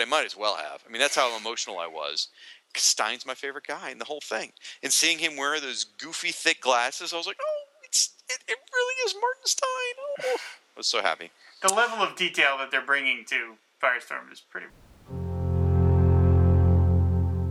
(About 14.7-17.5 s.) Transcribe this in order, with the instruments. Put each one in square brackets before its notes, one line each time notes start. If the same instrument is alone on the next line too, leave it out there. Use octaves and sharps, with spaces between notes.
[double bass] F2 C3